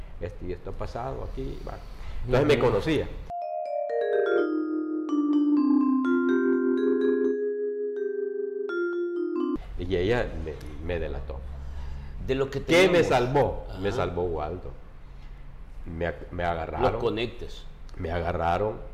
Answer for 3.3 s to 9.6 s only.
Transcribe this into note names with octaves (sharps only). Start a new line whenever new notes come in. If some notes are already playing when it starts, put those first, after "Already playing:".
Already playing: F5
D#5
D5
A#4
G#4
G4
F4
D#4
D4
D4
C4
C4
F4
G4
G4
G#4
G#4
G#4
G4
F4
F4
D#4
C4
D4